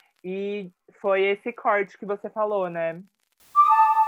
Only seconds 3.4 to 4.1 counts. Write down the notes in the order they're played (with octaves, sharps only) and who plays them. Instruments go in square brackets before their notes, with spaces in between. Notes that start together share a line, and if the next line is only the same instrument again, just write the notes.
[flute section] D6
D#6
A5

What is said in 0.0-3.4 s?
E foi esse corte que você falou, né?